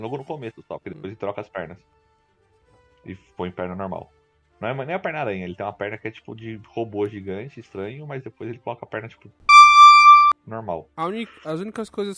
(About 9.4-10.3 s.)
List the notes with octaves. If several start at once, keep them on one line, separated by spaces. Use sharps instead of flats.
D6